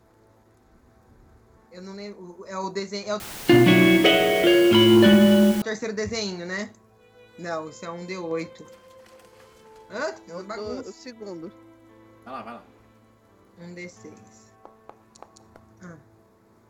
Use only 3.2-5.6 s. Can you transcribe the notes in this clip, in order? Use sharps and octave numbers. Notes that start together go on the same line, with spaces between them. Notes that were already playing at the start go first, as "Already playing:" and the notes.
B2 D4 F4
F#3 D4 E4 F#4 C#5
G#4 A#4 C#5 D#5 E5 F#5
F4 C#5
A2 F4 B5
G#3 F#4 D5